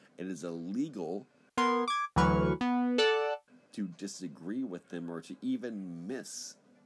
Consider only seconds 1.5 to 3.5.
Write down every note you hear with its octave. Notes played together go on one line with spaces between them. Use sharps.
B3 A#4 C6 G#6
D6 G#6
D2 E3 F#3 B4 C#6 F6
B3
A4 D5 F#5 A5 E6 F#6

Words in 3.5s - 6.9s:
to disagree with them or to even miss